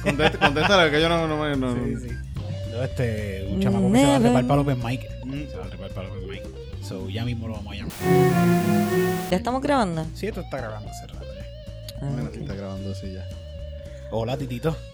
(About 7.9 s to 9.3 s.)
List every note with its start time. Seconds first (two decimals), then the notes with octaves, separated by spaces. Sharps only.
8.01 F2 C#3 E3 F#4
8.30 A#2 F3 F4
8.58 G#2 E3 F4
8.87 A2 F3 F#4